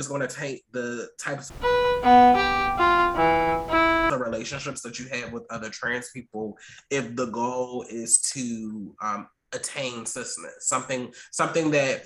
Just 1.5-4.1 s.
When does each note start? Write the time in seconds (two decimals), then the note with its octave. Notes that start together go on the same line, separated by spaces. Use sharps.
1.63 B4
2.03 B3
2.36 G4
2.78 F4
3.16 E3
3.70 E4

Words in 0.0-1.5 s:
It's going to taint the types